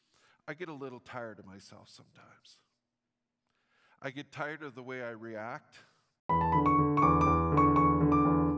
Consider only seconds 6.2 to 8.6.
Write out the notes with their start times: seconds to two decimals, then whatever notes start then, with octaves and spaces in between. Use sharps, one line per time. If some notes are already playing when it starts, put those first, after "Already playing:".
6.29 E2 B5
6.41 A5
6.52 D3 B5
6.66 C#6
6.78 D3
6.97 C#6
7.02 E2 D6
7.21 D6
7.27 E2
7.52 D3
7.57 C#6
7.76 E2 C#6
8.01 D3
8.12 D6
8.25 E2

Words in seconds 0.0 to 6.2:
I get a little tired of myself sometimes. I get tired of the way I react.